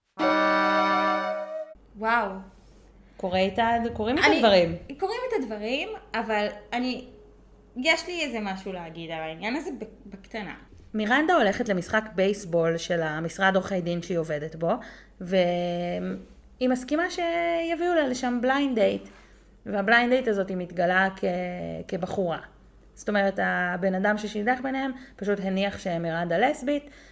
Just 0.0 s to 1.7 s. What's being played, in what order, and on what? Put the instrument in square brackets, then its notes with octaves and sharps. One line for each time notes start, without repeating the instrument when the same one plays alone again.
[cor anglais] G3 [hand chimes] D#4 C#5 [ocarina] D#5 [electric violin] F#5